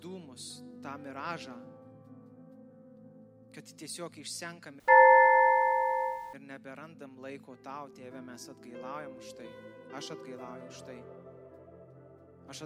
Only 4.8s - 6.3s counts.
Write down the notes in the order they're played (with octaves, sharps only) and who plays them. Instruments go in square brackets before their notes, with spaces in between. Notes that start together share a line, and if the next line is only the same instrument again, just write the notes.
[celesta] C5 A5 A#5 A6 C7